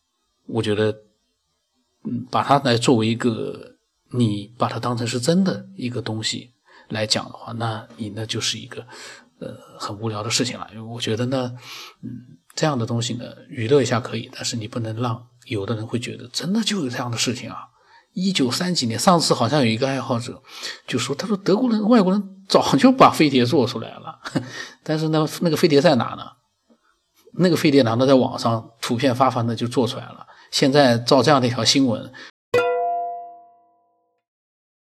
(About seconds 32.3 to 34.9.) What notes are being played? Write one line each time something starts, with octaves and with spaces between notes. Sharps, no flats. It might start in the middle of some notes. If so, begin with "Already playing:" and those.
B4 F5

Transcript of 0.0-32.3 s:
我觉得，嗯，把它来作为一个你把它当成是真的一个东西。来讲的话，那你那就是一个呃很无聊的事情了。因为我觉得呢，嗯，这样的东西呢，娱乐一下可以，但是你不能让有的人会觉得真的就有这样的事情啊。一九三几年，上次好像有一个爱好者就说，他说德国人、外国人早就把飞碟做出来了，但是呢，那个飞碟在哪呢？那个飞碟难道在网上图片发发的就做出来了？现在造这样的一条新闻